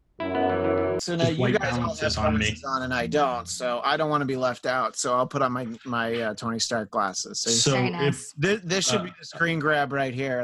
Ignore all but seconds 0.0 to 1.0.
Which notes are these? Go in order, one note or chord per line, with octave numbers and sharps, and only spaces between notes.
F#2 E4
B3
E3
E3
E3